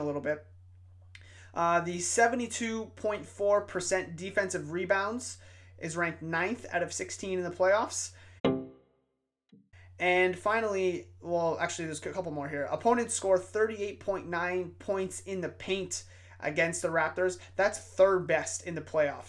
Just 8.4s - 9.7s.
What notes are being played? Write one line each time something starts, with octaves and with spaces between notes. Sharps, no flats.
C2 C3 G4 G#4 C6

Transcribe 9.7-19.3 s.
And finally, well, actually, there's a couple more here. Opponents score 38.9 points in the paint against the Raptors. That's third best in the playoffs.